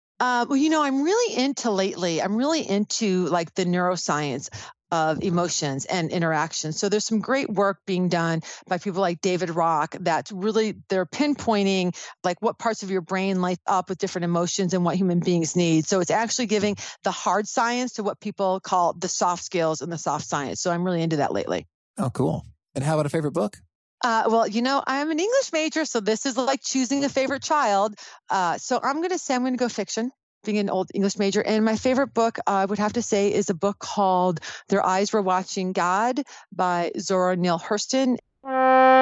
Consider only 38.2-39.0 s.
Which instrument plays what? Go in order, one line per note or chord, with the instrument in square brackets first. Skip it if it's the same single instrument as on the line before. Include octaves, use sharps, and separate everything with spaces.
[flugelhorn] C4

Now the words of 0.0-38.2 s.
Uh, well, you know, I'm really into lately, I'm really into like the neuroscience of emotions and interactions. So there's some great work being done by people like David Rock that's really they're pinpointing like what parts of your brain light up with different emotions and what human beings need. So it's actually giving the hard science to what people call the soft skills and the soft science. So I'm really into that lately. Oh, cool. And how about a favorite book? Uh, well, you know, I'm an English major, so this is like choosing a favorite child. Uh, so I'm going to say I'm going to go fiction being an old English major. And my favorite book, uh, I would have to say, is a book called Their Eyes Were Watching God by Zora Neale Hurston.